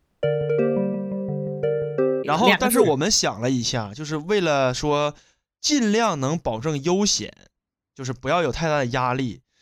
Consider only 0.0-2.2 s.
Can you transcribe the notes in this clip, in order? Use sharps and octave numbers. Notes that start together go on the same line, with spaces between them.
D3 A#4 D5
D3
A#4
A#3 G4 C5
G3
G3
G3
D3
D3
D3 A#4 D5
D3
C4 G4 C5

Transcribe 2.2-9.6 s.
然后但是我们想了一下，就是为了说尽量能保证悠闲，就是不要有太大的压力，